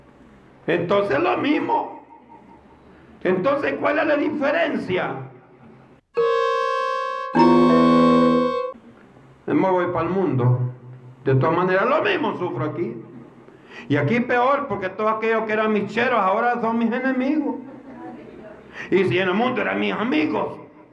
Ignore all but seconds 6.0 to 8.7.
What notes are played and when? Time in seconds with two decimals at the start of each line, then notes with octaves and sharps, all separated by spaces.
6.17 A#4 C5 C#5
7.35 E2 D4 E4 F4 C5 A#5 C#6
7.70 B4 E5